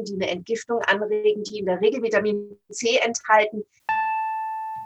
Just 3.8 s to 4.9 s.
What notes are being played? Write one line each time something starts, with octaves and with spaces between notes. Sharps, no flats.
A5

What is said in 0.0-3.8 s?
die eine Entgiftung anregen, die in der Regel Vitamin C enthalten,